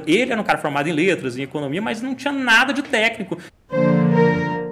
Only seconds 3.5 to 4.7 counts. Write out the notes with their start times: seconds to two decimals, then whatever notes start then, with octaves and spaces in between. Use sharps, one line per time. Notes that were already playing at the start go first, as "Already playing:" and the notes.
3.71 D3 F3 A#3 C5
4.11 A#4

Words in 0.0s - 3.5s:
Ele era um cara formado em letras, em economia, mas não tinha nada de técnico.